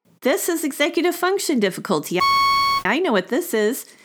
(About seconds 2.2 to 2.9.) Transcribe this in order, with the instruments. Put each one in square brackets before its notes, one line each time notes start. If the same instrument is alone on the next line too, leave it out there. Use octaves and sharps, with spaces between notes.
[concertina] C#6